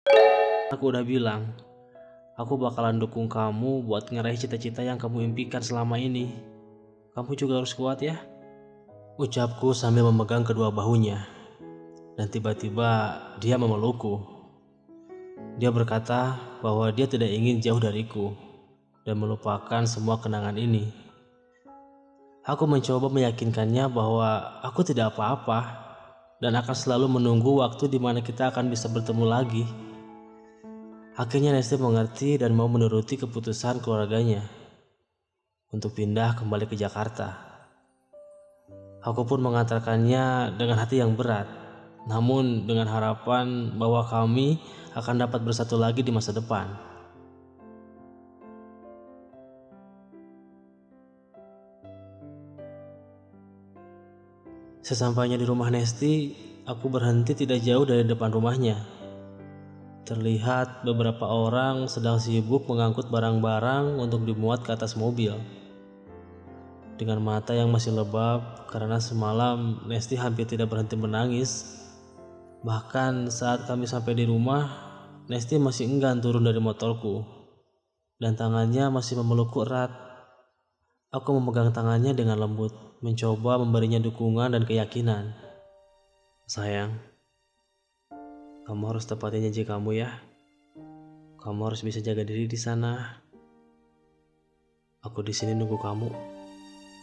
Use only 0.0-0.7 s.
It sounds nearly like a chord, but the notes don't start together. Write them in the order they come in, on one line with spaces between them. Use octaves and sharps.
C#5 G#5 A4 E5 F#5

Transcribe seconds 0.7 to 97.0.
aku udah bilang, Aku bakalan dukung kamu buat ngeraih cita-cita yang kamu impikan selama ini. Kamu juga harus kuat ya. Ucapku sambil memegang kedua bahunya. Dan tiba-tiba dia memelukku. Dia berkata bahwa dia tidak ingin jauh dariku dan melupakan semua kenangan ini. Aku mencoba meyakinkannya bahwa aku tidak apa-apa dan akan selalu menunggu waktu di mana kita akan bisa bertemu lagi. Akhirnya Nesti mengerti dan mau menuruti keputusan keluarganya untuk pindah kembali ke Jakarta. Aku pun mengantarkannya dengan hati yang berat, namun dengan harapan bahwa kami akan dapat bersatu lagi di masa depan. Sesampainya di rumah Nesti, aku berhenti tidak jauh dari depan rumahnya Terlihat beberapa orang sedang sibuk mengangkut barang-barang untuk dimuat ke atas mobil. Dengan mata yang masih lebab karena semalam Nesti hampir tidak berhenti menangis. Bahkan saat kami sampai di rumah, Nesti masih enggan turun dari motorku dan tangannya masih memelukku erat. Aku memegang tangannya dengan lembut, mencoba memberinya dukungan dan keyakinan. Sayang, kamu harus tepatin janji kamu ya. Kamu harus bisa jaga diri di sana. Aku di sini nunggu kamu.